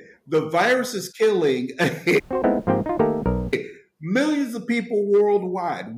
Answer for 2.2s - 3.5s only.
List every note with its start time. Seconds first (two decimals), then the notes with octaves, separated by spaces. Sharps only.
2.31 C4 F#4 C5
2.44 G#3 A3 B3 C4 D#4 E4
2.67 G#2 F3 A#3 C4 G4 G5
2.86 D#4 F4
2.99 D#3 A3 A#3 G4 A4 A#5
3.26 B1 A#4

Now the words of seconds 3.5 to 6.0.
millions of people worldwide.